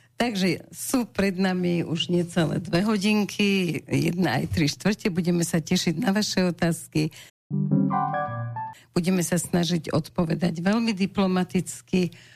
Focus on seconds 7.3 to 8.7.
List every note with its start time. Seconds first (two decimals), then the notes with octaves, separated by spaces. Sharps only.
7.51 D3 G3
7.71 D3 D#3 G3 C4 C#4
7.90 F#5 G5 B5 C6 D6
8.13 D5 F#5 D6 G#6
8.28 A#2
8.56 A5